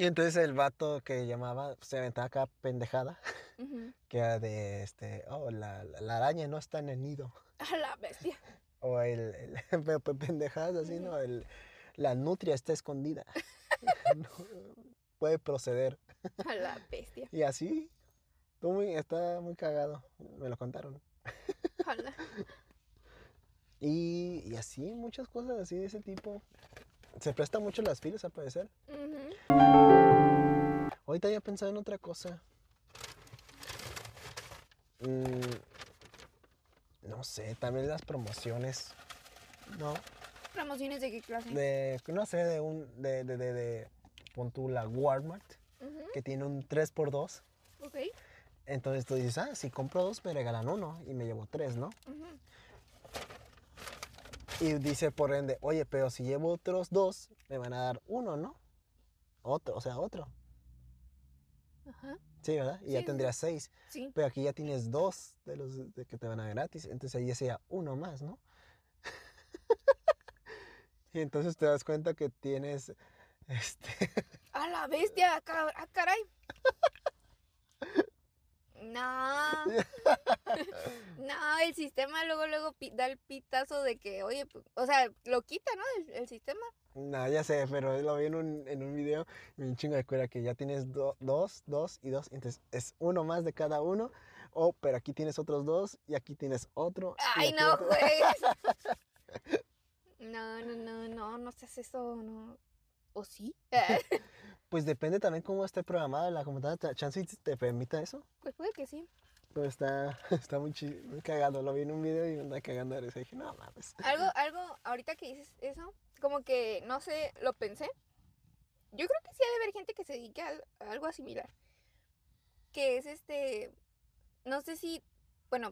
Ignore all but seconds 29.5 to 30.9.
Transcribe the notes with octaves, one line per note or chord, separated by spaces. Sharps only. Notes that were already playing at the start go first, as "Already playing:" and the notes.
Already playing: D3 C#4 F5
G5
C#4
A4
F3 G4
D3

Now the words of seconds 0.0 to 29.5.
entonces el vato que llamaba se aventaba acá pendejada, que era de, este, oh, la, la- la araña no está en el nido. A la bestia. O el, el pe- pendejadas así, ¿no? El, la nutria está escondida. No, puede proceder. A la bestia. Y así, tú muy, está muy cagado. Me lo contaron. Ojalá. Y, y así, muchas cosas así de ese tipo. Se presta mucho las filas, al parecer. Ujú.